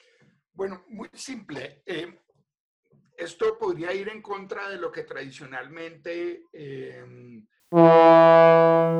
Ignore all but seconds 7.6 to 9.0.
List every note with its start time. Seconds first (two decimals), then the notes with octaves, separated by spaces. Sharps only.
7.75 E3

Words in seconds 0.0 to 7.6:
Bueno, muy simple. Eh, esto podría ir en contra de lo que tradicionalmente eh,